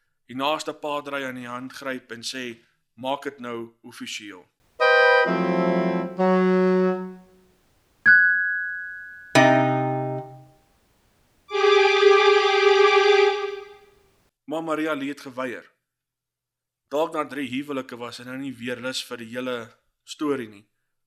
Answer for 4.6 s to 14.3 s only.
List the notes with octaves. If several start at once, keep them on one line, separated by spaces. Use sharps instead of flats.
B4 C5 D#5 G5 B5
F3 F#3 A3 C4 E4
F#3
F#6 G#6
C3 D#4
G4 G#4 D6